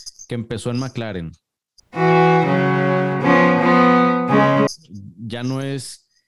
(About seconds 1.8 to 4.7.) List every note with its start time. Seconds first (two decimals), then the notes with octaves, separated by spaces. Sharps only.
1.95 E3 F#4
2.46 C#3 F#3
3.21 F3 B3 C#4
3.59 F3 B3
4.29 C#3 G#3 C#4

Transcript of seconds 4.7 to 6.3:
ya no es